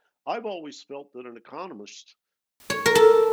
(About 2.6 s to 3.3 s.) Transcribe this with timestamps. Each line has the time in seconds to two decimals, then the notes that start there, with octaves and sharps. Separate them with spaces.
2.70 C#5
2.86 A#4
2.95 A4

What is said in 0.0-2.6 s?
I've always felt that an economist